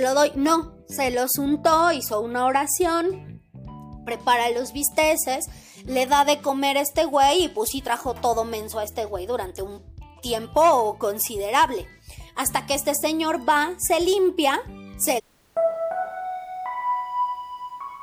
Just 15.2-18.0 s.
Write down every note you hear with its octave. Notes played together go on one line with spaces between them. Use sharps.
E5
F#5
B5
C#6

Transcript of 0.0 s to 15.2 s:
lo doy. No, se los untó, hizo una oración, prepara los bisteces, le da de comer a este güey y pues sí trajo todo menso a este güey durante un tiempo considerable. Hasta que este señor va, se limpia, se